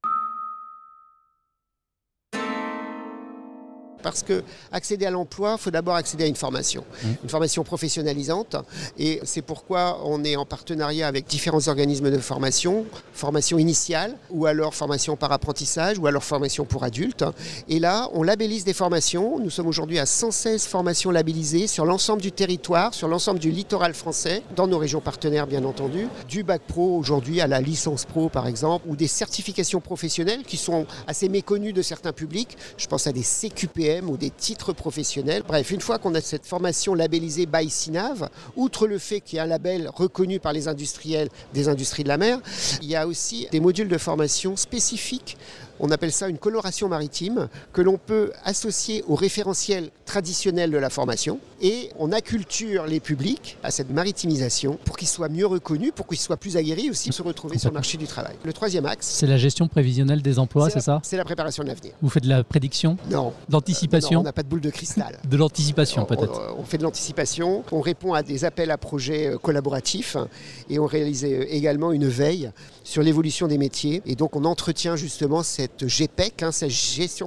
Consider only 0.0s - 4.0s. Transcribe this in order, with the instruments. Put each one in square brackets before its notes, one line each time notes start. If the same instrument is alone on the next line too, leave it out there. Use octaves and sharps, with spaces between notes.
[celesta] D#6 E6
[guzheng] A3 A#3 C4 D#4 A4